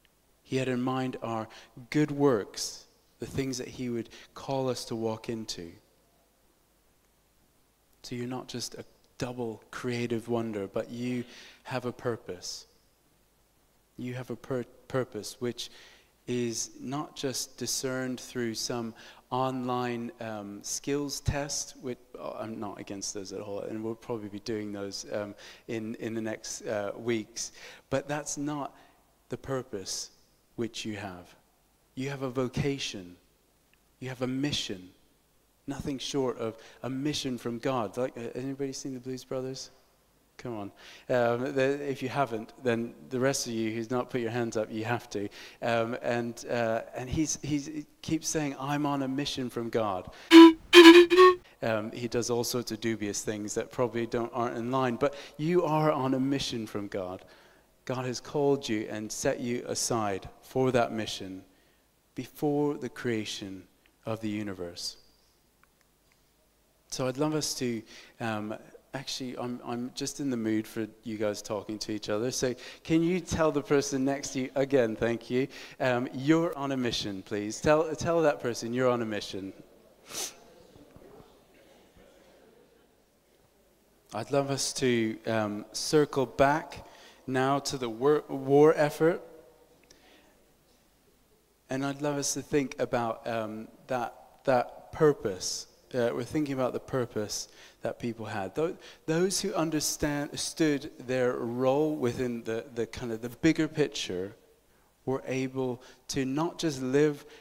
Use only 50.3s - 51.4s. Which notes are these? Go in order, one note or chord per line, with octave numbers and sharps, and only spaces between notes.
E4
F4
E4
F4
F4
F#4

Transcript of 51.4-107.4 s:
Um, he does all sorts of dubious things that probably don't, aren't in line. But you are on a mission from God. God has called you and set you aside for that mission before the creation of the universe. So I'd love us to um, actually, I'm, I'm just in the mood for you guys talking to each other. So, can you tell the person next to you, again, thank you, um, you're on a mission, please? Tell, tell that person you're on a mission. I'd love us to um, circle back now to the war, war, effort. And I'd love us to think about um, that, that purpose uh, we're thinking about the purpose that people had. Those who understood their role within the, the kind of the bigger picture were able to not just live